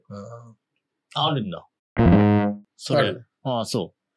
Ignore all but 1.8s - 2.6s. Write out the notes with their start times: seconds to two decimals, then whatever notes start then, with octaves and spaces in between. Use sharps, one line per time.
1.99 A#2
2.06 F2
2.12 G#2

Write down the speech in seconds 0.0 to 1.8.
うんあるんだ。